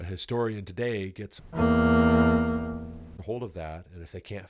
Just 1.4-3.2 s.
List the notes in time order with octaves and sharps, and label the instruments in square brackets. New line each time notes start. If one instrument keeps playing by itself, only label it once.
[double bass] E2 A#3